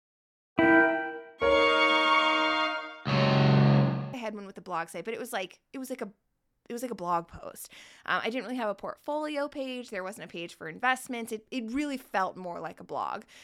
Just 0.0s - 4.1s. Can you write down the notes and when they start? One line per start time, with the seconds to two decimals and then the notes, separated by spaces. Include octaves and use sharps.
0.59 E4 A#4 G5
1.42 D#4 A#4 C#5 F5 C#6
3.07 C#2 F#3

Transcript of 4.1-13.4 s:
had one with the blog site, but it was like, it was like a it was like a blog post. Um, I didn't really have a portfolio page. There wasn't a page for investments. It, it really felt more like a blog.